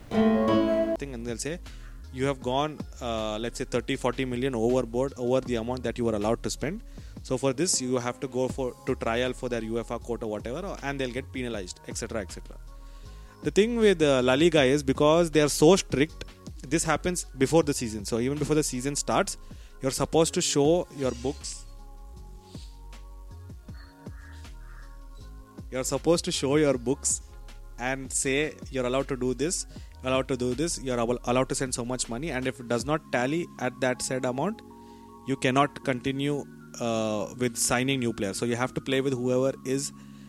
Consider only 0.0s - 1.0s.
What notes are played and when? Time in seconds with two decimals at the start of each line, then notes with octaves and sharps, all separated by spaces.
0.11 D#2 G#3 A3 A#4
0.33 C#5
0.48 G#3 C#4 E4
0.65 E5